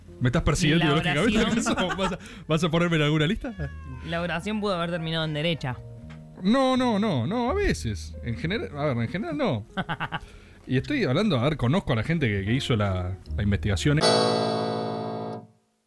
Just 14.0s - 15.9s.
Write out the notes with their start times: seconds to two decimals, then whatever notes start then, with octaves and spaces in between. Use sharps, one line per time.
14.01 A1 B2 B4 E5 G5 C#6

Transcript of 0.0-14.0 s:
¿Me estás persiguiendo. ¿Acaso ¿Vas a, vas a ponerme en alguna lista? La oración pudo haber terminado en derecha. No, no, no, no, a veces. En general, a ver, en general no. Y estoy hablando, a ver, conozco a la gente que, que hizo la, la investigación